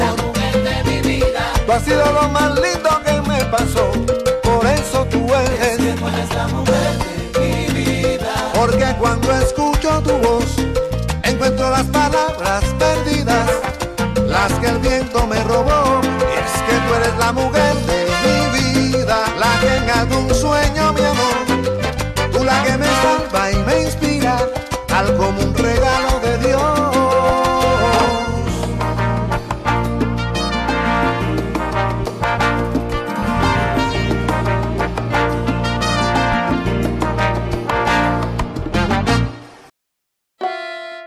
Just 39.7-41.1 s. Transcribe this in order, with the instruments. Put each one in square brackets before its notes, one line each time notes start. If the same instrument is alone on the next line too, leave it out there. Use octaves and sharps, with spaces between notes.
[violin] F4 E5 [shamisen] F#4 F#5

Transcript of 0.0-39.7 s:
La mujer de mi vida. Tú has sido lo más lindo que me pasó, por eso tú eres. Que eres la mujer de mi vida. Porque cuando escucho tu voz, encuentro las palabras perdidas, las que el viento me robó. Eres la mujer de mi vida, la que en algún sueño mi amor, tú la que me salva y me inspira, tal como un regalo